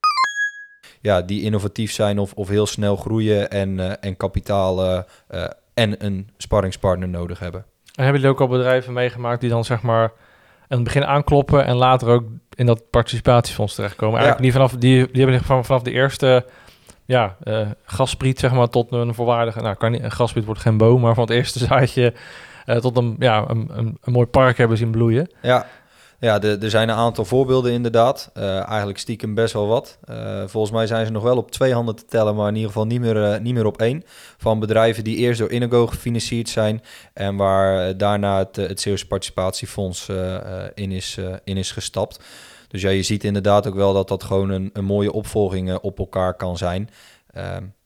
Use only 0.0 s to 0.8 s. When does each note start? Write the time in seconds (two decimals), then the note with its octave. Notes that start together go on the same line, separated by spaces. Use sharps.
0.04 D#6
0.11 D6
0.17 C6
0.24 G#6